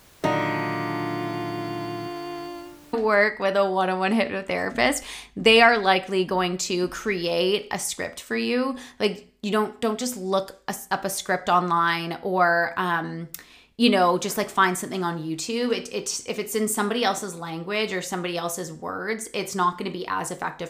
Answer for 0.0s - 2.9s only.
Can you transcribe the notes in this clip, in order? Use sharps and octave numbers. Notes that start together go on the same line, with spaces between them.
A#2 D3 D#3 F#3 D#4 F4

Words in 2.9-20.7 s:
work with a one on one hypnotherapist, they are likely going to create a script for you. Like, you don't don't just look up a script online or um, you know, just like find something on YouTube. It, it if it's in somebody else's language or somebody else's words, it's not going to be as effective